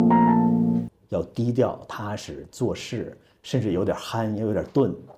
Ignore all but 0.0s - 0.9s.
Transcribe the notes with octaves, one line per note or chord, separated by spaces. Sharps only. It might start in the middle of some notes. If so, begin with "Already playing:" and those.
Already playing: A#1 A#2 F3 A3 C4
A#5
A5